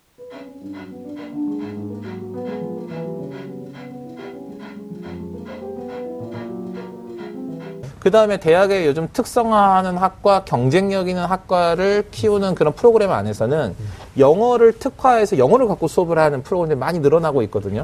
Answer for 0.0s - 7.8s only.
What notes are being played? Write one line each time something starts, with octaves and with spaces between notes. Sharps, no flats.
B4
C#4
C#4
G2
F#3
B3
D4
A#3
D3
G#3
G#2
G#2
A#3
F#3
F#3
B3
G#3
F3
A#3
E3
G3
C#3
F#3
B3
C#3
B3
B3
E4
G4
C#4
G#3
G#3
G#3
F3
F2
G#3
A#3
C5
G4
B3
B3
E4
A#2
A#2
F#3
F#3
A#3
A#3
F4
G#3
C4
E3
G3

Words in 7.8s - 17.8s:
그 다음에 대학의 요즘 특성화하는 학과, 경쟁력 있는 학과를 키우는 그런 프로그램 안에서는 영어를 특화해서 영어를 갖고 수업을 하는 프로그램이 많이 늘어나고 있거든요.